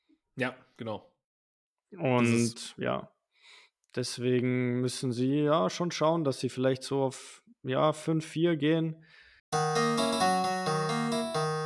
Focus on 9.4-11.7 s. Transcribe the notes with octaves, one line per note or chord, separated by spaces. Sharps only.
D#3 F#5
A#3 D#5
C#4 E4
E4
F#3 F#4
F#3
D#3
A#3
E4
D#3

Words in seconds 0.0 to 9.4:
Ja, genau. Und ja, deswegen müssen sie ja schon schauen, dass sie vielleicht so auf ja 5-4 gehen.